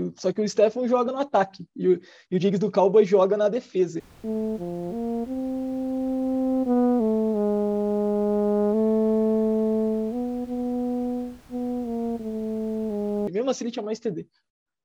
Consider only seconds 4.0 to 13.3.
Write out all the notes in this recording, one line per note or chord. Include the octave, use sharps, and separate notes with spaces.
A3
F3
A#3
C4
B3
A3
G#3
A3
B3
B3
B3
A#3
A3
G#3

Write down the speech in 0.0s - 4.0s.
O, só que o Stephon joga no ataque e o, e o Diggs do Cowboy joga na defesa.